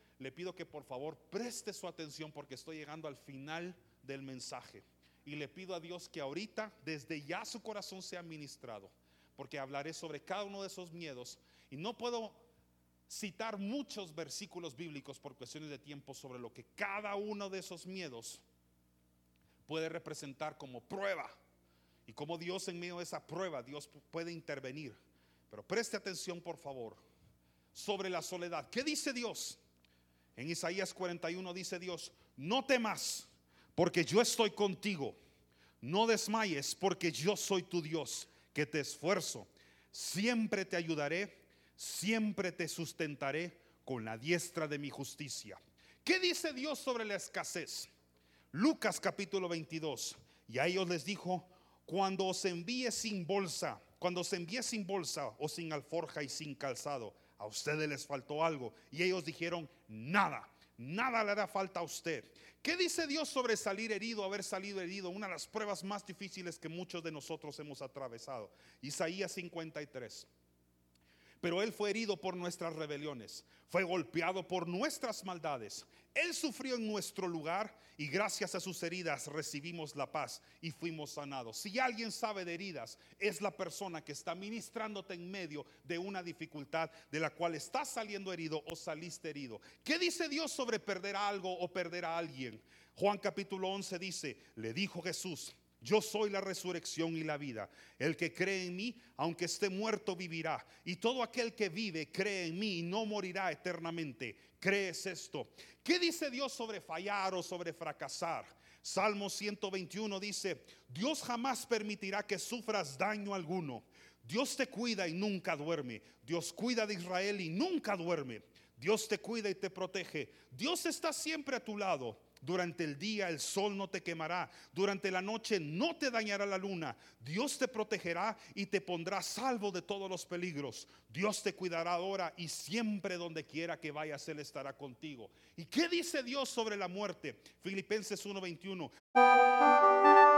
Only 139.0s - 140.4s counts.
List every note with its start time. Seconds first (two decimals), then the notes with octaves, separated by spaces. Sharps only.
139.16 B3 G5
139.38 B3
139.60 D4
139.82 G4
140.04 D4 A5
140.16 A5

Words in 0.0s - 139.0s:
Le pido que por favor preste su atención porque estoy llegando al final del mensaje. Y le pido a Dios que ahorita, desde ya su corazón sea ministrado. Porque hablaré sobre cada uno de esos miedos. Y no puedo citar muchos versículos bíblicos por cuestiones de tiempo sobre lo que cada uno de esos miedos puede representar como prueba. Y como Dios en medio de esa prueba, Dios puede intervenir pero preste atención, por favor, sobre la soledad. ¿Qué dice Dios? En Isaías 41 dice Dios, no temas, porque yo estoy contigo. No desmayes, porque yo soy tu Dios, que te esfuerzo. Siempre te ayudaré, siempre te sustentaré con la diestra de mi justicia. ¿Qué dice Dios sobre la escasez? Lucas capítulo 22. Y a ellos les dijo, cuando os envíe sin bolsa, cuando se envíe sin bolsa o sin alforja y sin calzado, a ustedes les faltó algo. Y ellos dijeron, nada. Nada le hará falta a usted. ¿Qué dice Dios sobre salir herido, haber salido herido? Una de las pruebas más difíciles que muchos de nosotros hemos atravesado. Isaías 53. Pero Él fue herido por nuestras rebeliones, fue golpeado por nuestras maldades. Él sufrió en nuestro lugar y gracias a sus heridas recibimos la paz y fuimos sanados. Si alguien sabe de heridas, es la persona que está ministrándote en medio de una dificultad de la cual estás saliendo herido o saliste herido. ¿Qué dice Dios sobre perder algo o perder a alguien? Juan capítulo 11 dice, le dijo Jesús, yo soy la resurrección y la vida. El que cree en mí, aunque esté muerto, vivirá. Y todo aquel que vive, cree en mí y no morirá eternamente. ¿Crees esto? ¿Qué dice Dios sobre fallar o sobre fracasar? Salmo 121 dice, Dios jamás permitirá que sufras daño alguno. Dios te cuida y nunca duerme. Dios cuida de Israel y nunca duerme. Dios te cuida y te protege. Dios está siempre a tu lado. Durante el día el sol no te quemará, durante la noche no te dañará la luna. Dios te protegerá y te pondrá salvo de todos los peligros. Dios te cuidará ahora y siempre donde quiera que vayas Él estará contigo. ¿Y qué dice Dios sobre la muerte? Filipenses 1:21.